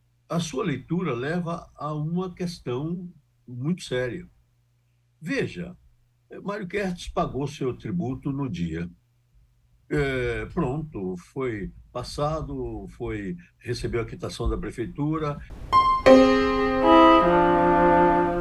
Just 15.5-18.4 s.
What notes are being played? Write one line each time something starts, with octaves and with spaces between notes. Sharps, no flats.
C6
C4 G#4
E4 G#4
F3 D4